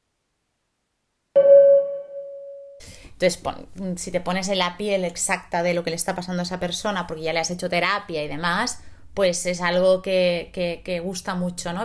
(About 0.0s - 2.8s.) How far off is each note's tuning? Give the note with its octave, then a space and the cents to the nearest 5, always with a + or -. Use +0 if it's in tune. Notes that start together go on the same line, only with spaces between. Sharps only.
C#5 +10